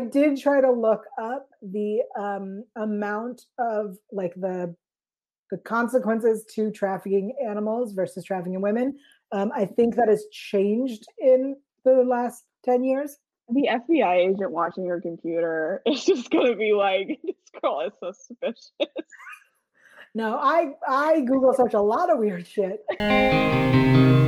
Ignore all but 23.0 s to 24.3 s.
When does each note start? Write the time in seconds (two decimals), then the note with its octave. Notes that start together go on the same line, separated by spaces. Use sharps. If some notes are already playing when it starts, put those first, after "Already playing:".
Already playing: G#3
23.10 C4
23.32 D#3
23.52 C3
23.74 C3
23.95 D#3